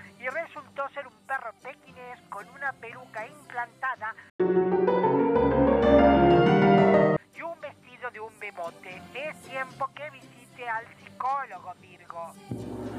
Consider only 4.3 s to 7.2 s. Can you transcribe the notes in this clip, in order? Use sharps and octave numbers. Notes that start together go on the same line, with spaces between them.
F#3 F#4
F#3
F#3 G4
F#3 B4
C#3 A4
A#3 A#4
C#2 B4
C#2 C5
A#3 C#5
C#2 D5
C#2 F5
F3
D#3 F5
G3 F#5
G3 F5
D#3 E5
D#3 D#5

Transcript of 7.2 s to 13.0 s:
y un vestido de un bebote. Es tiempo que visite al psicólogo Virgo.